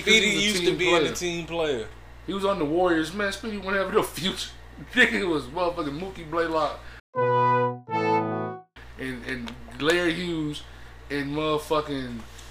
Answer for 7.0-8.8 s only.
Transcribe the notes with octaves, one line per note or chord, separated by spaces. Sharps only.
B2 B3 B4
A2 E3 B3 A4
F#4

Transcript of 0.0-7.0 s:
Speedy used to be player. the team player. He was on the Warriors, man. Speedy wouldn't have no future. Nigga was motherfucking Mookie Blaylock